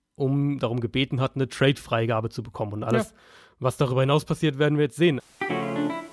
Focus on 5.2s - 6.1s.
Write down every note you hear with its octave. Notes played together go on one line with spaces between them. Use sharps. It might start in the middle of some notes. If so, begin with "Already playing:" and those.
G4
C#3 F3 A3 C#4 F#4
F4
D4
E4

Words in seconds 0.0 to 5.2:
um darum gebeten hat, eine Trade-Freigabe zu bekommen. Und alles, ja. was darüber hinaus passiert, werden wir jetzt sehen.